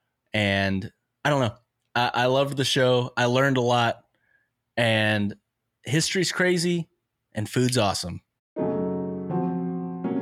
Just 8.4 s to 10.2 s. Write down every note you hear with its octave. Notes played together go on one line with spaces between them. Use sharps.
F#2 C#3 F#3 A3 D#4
F3 C4 F#4
C3 F#3 A#3 C#4